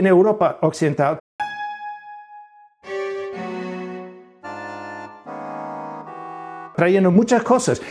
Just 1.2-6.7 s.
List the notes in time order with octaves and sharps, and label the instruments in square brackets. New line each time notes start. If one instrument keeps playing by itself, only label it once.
[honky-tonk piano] G#5
[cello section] G4 C#5 D5
F#3 A3 B3 F#4
[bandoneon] G#2 D4 F4 D5 A5 F6
D#3 G#3 A#3 B3 C#4
E3 F#4 G4